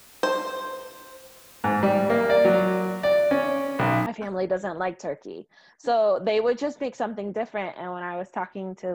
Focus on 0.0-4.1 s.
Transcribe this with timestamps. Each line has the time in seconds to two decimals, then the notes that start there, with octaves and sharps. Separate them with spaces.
0.23 C5
1.64 G#2
1.83 G3
2.10 A#3
2.30 D5
2.45 F#3
3.03 D5
3.31 C#4
3.79 B1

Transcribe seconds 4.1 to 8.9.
my family doesn't like turkey. So they would just make something different. And when i was talking to